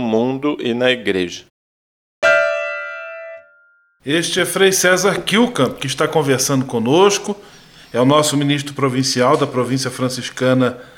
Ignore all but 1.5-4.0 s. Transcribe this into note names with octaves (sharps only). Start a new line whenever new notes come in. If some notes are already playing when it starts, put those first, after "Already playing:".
D5 E5 F6 G6